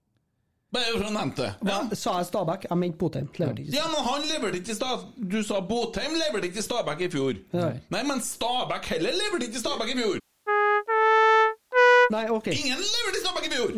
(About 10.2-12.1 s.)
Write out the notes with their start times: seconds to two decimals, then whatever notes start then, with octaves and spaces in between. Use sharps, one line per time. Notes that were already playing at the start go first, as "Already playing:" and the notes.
10.48 G#4
10.90 A4
11.75 B4